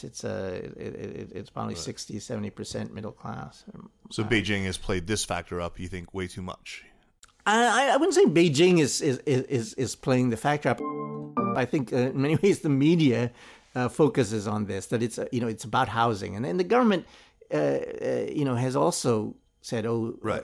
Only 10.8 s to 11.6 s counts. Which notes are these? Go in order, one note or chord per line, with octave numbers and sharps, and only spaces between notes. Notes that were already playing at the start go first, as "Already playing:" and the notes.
Already playing: D3 A3 C4 C6
A#2 G3 D6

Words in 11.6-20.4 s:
I think uh, in many ways the media uh, focuses on this that it's uh, you know it's about housing, and then the government you know has also said, oh, right.